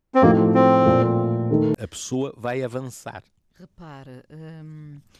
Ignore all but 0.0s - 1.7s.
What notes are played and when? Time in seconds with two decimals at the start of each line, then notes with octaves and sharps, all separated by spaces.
0.15 C4
0.22 A2 F3 A3 A#3 D#4 F#4
0.54 C4
0.85 A#2 F3 A3
1.51 D#3 A3 D#4